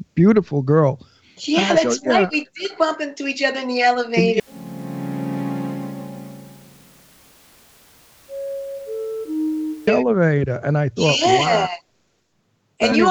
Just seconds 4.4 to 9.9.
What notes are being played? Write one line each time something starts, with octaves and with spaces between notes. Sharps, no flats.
C#3 F3 G3 A3 C4 C#4
C#5
A4
D#4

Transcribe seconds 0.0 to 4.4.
beautiful girl Yeah, so, that's yeah. right. We did bump into each other in the elevator.